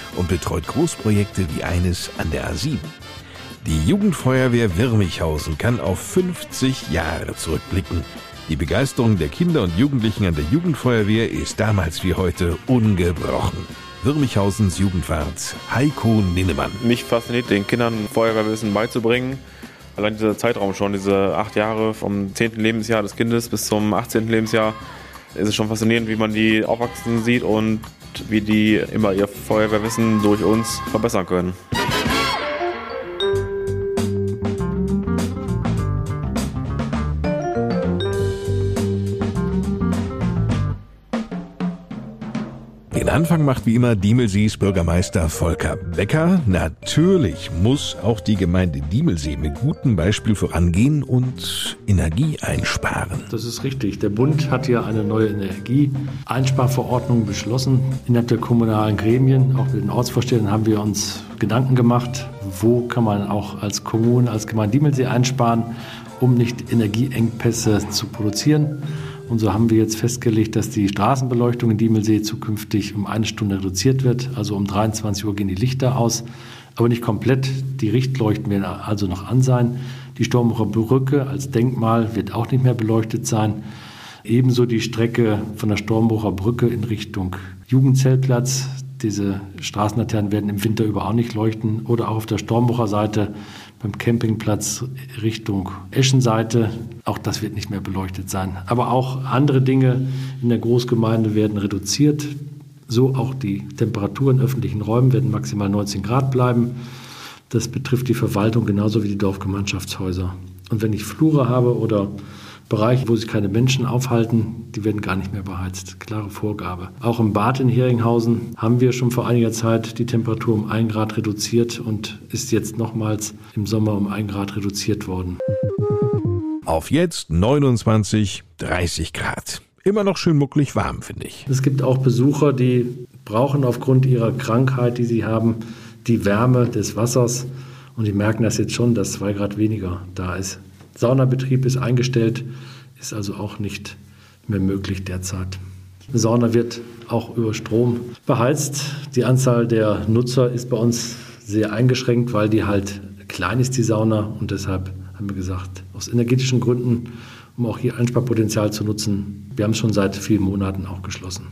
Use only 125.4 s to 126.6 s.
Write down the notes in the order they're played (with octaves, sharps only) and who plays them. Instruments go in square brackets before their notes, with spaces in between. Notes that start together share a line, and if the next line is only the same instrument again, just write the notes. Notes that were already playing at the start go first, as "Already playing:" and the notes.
Already playing: [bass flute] C5
[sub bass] G2
G2
[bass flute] G4
[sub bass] G#2 [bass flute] G#4
[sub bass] G#2
A#2
G#2
[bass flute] D#4
[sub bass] G2 [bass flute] F4
[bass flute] D#4